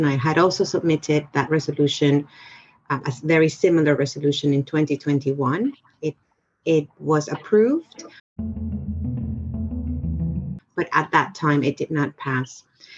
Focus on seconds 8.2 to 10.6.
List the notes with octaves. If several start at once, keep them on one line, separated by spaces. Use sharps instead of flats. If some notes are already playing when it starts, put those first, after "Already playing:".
E2 A3
E2 A3
C#3 G#3
E2
B2 B3
B3
E2 A3
E2
E2 A3
D#2 B3
C#3 B3
D#2 E3
C#3 E3
C#3 F#3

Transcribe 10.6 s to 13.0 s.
but at that time it did not pass.